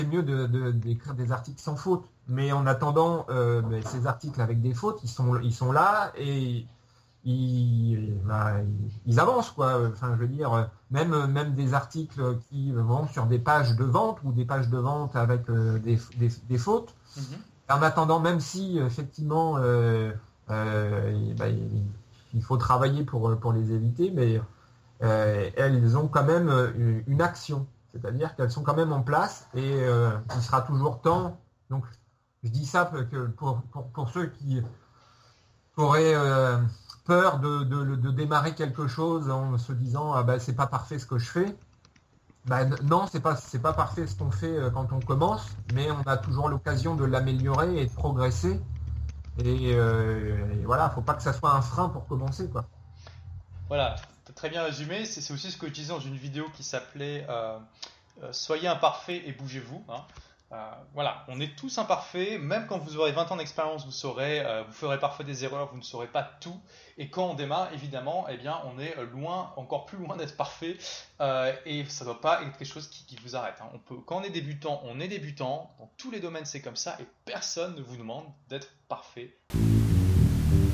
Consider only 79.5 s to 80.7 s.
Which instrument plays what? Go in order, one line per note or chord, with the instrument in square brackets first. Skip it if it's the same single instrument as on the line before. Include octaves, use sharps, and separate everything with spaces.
[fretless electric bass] A1
F#2
D#1
G2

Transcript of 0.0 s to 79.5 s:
mieux d'écrire des articles sans faute, mais en attendant ces articles avec des fautes, ils sont ils sont là et ils, bah, ils, avancent quoi. Enfin je veux dire même même des articles qui vont sur des pages de vente ou des pages de vente avec des, fautes. Mm-hmm. En attendant, même si effectivement bah, il faut travailler pour, euh, pour les éviter, mais euh, elles ont quand même euh, une, action. C'est-à-dire qu'elles sont quand même en place et il sera toujours temps. Donc, je dis ça que pour, pour, ceux qui auraient peur de, démarrer quelque chose en se disant ah ben c'est pas parfait ce que je fais. Ben, non, c'est pas pas parfait ce qu'on fait quand on commence, mais on a toujours l'occasion de l'améliorer et de progresser. Et, euh, et, voilà, faut pas que ça soit un frein pour commencer, quoi. Voilà, très bien résumé. C'est aussi ce que je disais dans une vidéo qui s'appelait euh, euh, Soyez imparfait et bougez-vous. Hein. Voilà, on est tous imparfaits, même quand vous aurez 20 ans d'expérience, vous saurez, vous ferez parfois des erreurs, vous ne saurez pas tout. Et quand on démarre, évidemment, eh bien, on est loin, encore plus loin d'être parfait, et ça ne doit pas être quelque chose qui, vous arrête. Hein. On peut, quand on est débutant, on est débutant. Dans tous les domaines, c'est comme ça, et personne ne vous demande d'être parfait